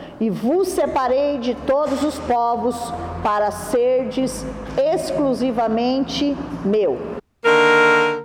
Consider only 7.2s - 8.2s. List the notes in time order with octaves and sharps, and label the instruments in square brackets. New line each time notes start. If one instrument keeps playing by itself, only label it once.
[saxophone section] D3 D#3 A#3 A#4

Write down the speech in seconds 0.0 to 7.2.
e vos separei de todos os povos para serdes exclusivamente meu.